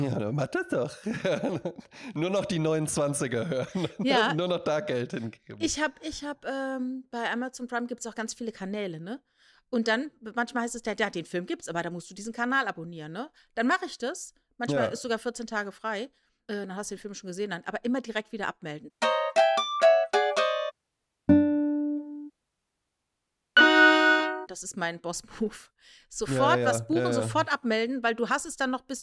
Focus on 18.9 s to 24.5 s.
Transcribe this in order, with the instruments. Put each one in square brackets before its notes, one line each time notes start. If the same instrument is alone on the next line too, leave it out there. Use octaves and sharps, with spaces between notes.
[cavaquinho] C5 C#5 D#5 A#5
E5 G5 G#5
D6
C#5 E5 F#5
G#4 D5 F#5
C5 D5 D#5 C#6
[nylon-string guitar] D4
[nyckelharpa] D#4 F#4 [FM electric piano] F#6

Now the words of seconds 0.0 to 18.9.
Ja, dann mach das doch. Nur noch die 29er hören. Ja. Nur noch da Geld hingeben. Ich habe, ich hab, ähm, bei Amazon Prime gibt es auch ganz viele Kanäle, ne? Und dann, manchmal heißt es, ja, den Film gibt's, aber da musst du diesen Kanal abonnieren, ne? Dann mache ich das. Manchmal ja. ist sogar 14 Tage frei. Äh, dann hast du den Film schon gesehen, dann, aber immer direkt wieder abmelden.